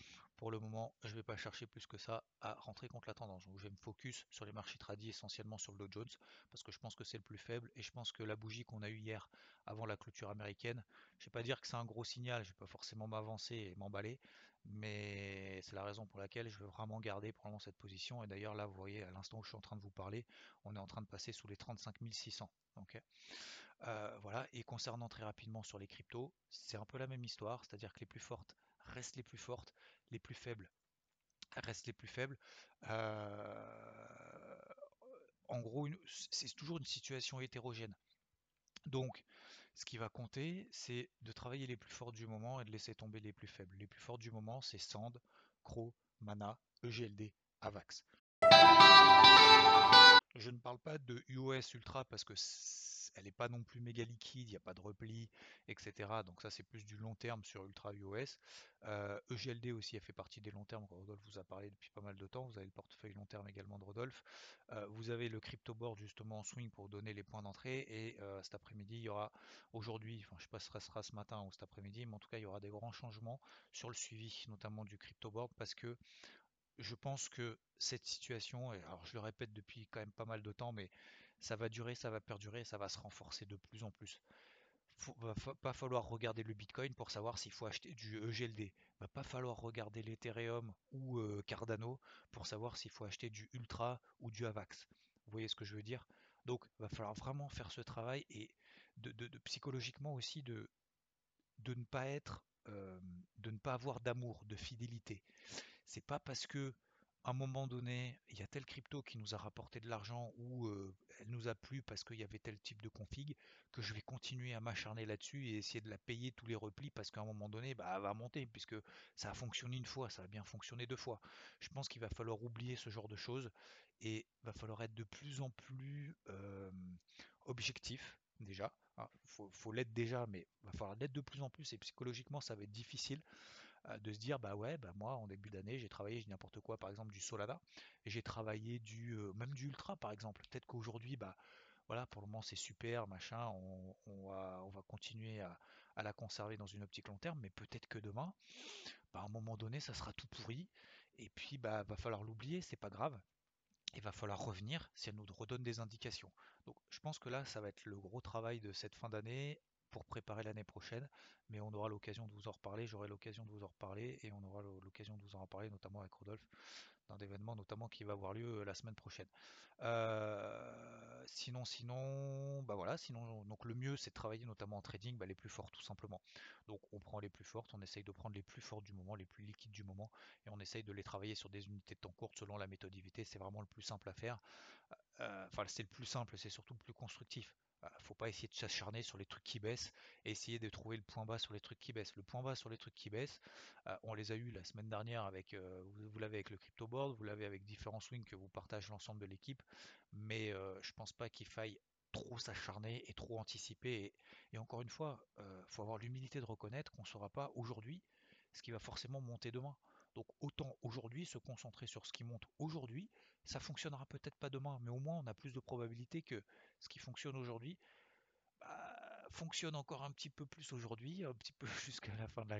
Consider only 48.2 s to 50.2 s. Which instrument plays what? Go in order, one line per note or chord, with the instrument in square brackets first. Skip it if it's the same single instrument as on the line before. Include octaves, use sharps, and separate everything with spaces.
[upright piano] E5
[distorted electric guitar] E4 [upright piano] G5
[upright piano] B5
[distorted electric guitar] G4 [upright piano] D6
[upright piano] G5
B5
A5
[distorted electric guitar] G4
A4
[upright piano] A5
G5
D6
B5
[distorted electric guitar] B4